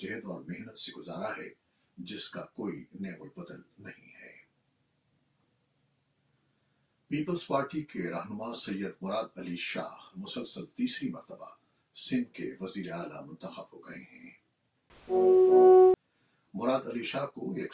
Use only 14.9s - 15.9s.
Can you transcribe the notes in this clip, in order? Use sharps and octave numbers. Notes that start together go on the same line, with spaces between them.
B2 F#3 A#3 F#4
D#3 F#3 B3 F#4